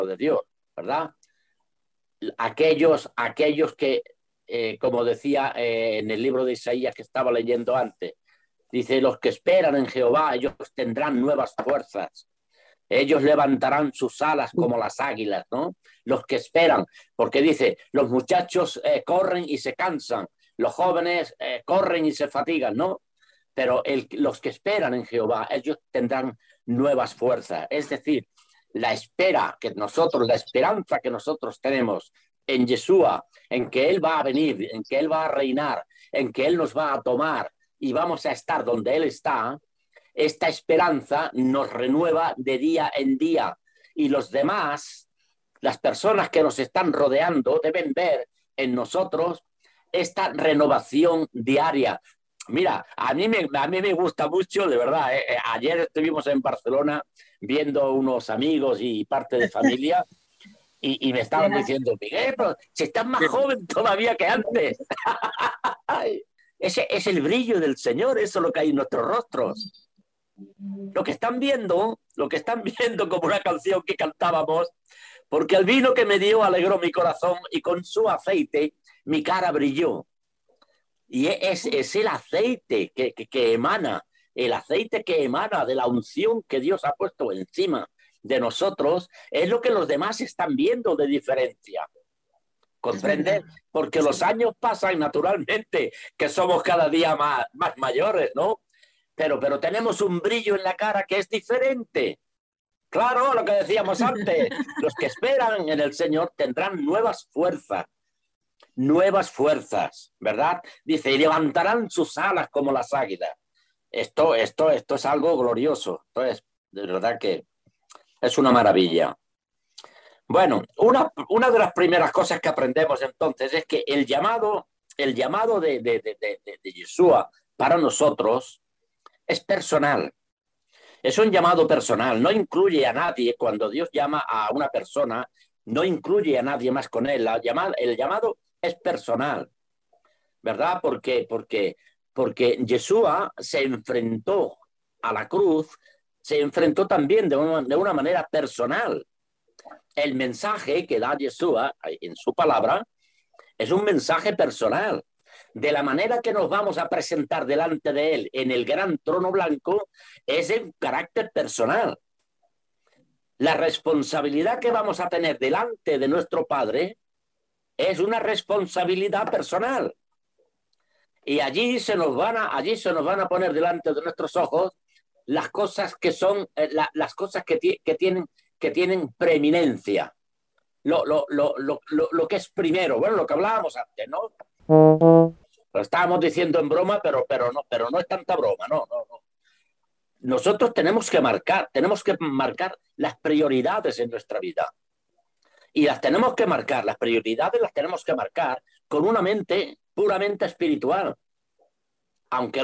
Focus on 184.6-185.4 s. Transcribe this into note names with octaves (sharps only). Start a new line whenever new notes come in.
D#3
E3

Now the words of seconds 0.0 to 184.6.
de Dios, ¿verdad? Aquellos, aquellos que, eh, como decía eh, en el libro de Isaías que estaba leyendo antes, dice, los que esperan en Jehová, ellos tendrán nuevas fuerzas. Ellos levantarán sus alas como las águilas, ¿no? Los que esperan, porque dice, los muchachos eh, corren y se cansan, los jóvenes corren y se fatigan, ¿no? pero los que esperan en Jehová, ellos tendrán nuevas fuerzas. Es decir, la espera que nosotros, la esperanza que nosotros tenemos en Yeshua, en que Él va a venir, en que Él va a reinar, en que Él nos va a tomar y vamos a estar donde Él está, esta esperanza nos renueva de día en día. Y los demás, las personas que nos están rodeando, deben ver en nosotros esta renovación diaria, Mira, a mí me, a mí me gusta mucho, de verdad. Eh, eh, ayer estuvimos en Barcelona viendo unos amigos y parte de familia y, me estaban diciendo, Miguel, pero si estás más joven todavía que antes. Ese es el brillo del Señor, eso es lo que hay en nuestros rostros. Lo que están viendo, lo que están viendo como una canción que cantábamos, porque el vino que me dio alegró mi corazón y con su aceite mi cara brilló. Y es, es el aceite que, que, emana, el aceite que emana de la unción que Dios ha puesto encima de nosotros, es lo que los demás están viendo de diferencia. ¿Comprende? Porque los años pasan naturalmente, que somos cada día más, más mayores, ¿no? Pero, pero tenemos un brillo en la cara que es diferente. Claro, lo que decíamos antes, los que esperan en el Señor tendrán nuevas fuerzas, nuevas fuerzas, ¿verdad? Dice, y levantarán sus alas como las águilas. Esto, esto, esto es algo glorioso. Entonces, de verdad que es una maravilla. Bueno, una, una de las primeras cosas que aprendemos entonces es que el llamado, el llamado de, de, de, de Yeshua para nosotros es personal. Es un llamado personal, no incluye a nadie. Cuando Dios llama a una persona, no incluye a nadie más con él. La llamada, el llamado es personal, ¿verdad? Porque, porque, porque Yeshua se enfrentó a la cruz, se enfrentó también de una, de una manera personal. El mensaje que da Yeshua en su palabra es un mensaje personal. De la manera que nos vamos a presentar delante de Él en el gran trono blanco es en carácter personal. La responsabilidad que vamos a tener delante de nuestro Padre es una responsabilidad personal. Y allí se nos van a, allí se nos van a poner delante de nuestros ojos las cosas que son, eh, las cosas que, que, tienen, que tienen preeminencia. Lo, lo, lo, lo, que es primero, bueno, lo que hablábamos antes, ¿no?